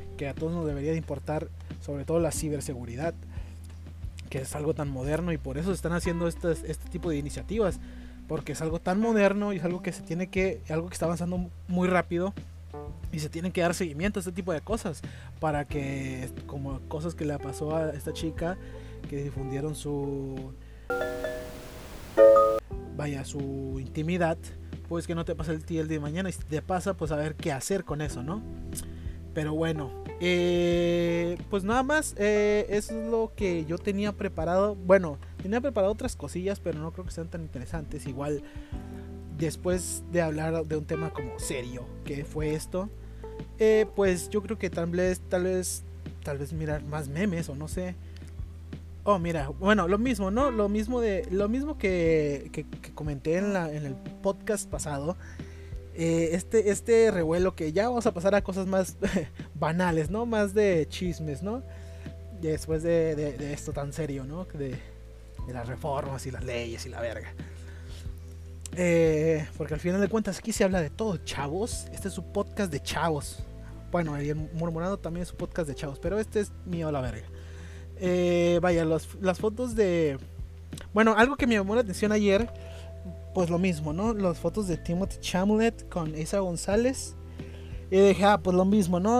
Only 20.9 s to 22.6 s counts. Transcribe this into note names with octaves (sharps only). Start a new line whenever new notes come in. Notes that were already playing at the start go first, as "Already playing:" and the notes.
Already playing: C#4 F#4 B4
D#5
D#5
E4 A4 C#5 E5
D#6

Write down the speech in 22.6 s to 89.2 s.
vaya su intimidad pues que no te pase el día el día de mañana y si te pasa pues a ver qué hacer con eso no pero bueno eh, pues nada más eh, es lo que yo tenía preparado. Bueno tenía preparado otras cosillas pero no creo que sean tan interesantes igual después de hablar de un tema como serio que fue esto eh, pues yo creo que tal vez, tal vez, tal vez mirar más memes o no sé. Oh, mira, bueno, lo mismo, ¿no? Lo mismo de, lo mismo que, comenté en, la, en el podcast pasado. Eh, este, este revuelo que ya vamos a pasar a cosas más banales, ¿no? Más de chismes, ¿no? Después de, de, esto tan serio, ¿no? De, de las reformas y las leyes y la verga. Eh, porque al final de cuentas aquí se habla de todo, chavos. Este es su podcast de chavos. Bueno, el Murmurando también es su podcast de chavos, pero este es mío la verga. Eh, vaya, las fotos de... Bueno, algo que me llamó la atención ayer, pues lo mismo, ¿no? Las fotos de Timothy Chamlet con Isa González. Y dije, ah, pues lo mismo, ¿no?